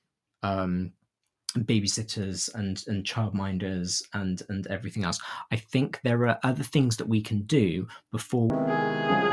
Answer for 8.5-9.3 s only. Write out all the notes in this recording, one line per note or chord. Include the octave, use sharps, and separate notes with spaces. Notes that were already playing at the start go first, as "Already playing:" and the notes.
Already playing: C3 D#3 G#3 B3 E4
G#4
C#3 F3 G#3